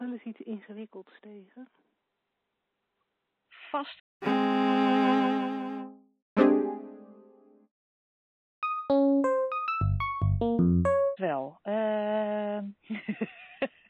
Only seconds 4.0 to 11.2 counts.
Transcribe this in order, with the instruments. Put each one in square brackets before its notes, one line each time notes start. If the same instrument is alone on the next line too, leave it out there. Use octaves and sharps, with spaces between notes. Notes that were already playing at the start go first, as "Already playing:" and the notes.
[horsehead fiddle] G#3 C4
[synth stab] G#3 A3 C4 D4 G4 G#4
[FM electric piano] D#6
C#4
C5
D#6
E6
G1
C#6
G1
A#3
F2
C#5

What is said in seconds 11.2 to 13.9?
wel. Ehm